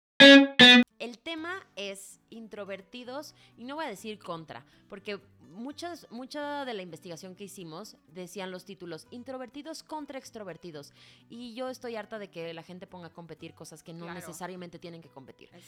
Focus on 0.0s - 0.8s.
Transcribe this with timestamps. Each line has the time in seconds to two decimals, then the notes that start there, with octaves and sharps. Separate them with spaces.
0.21 C#4
0.61 B3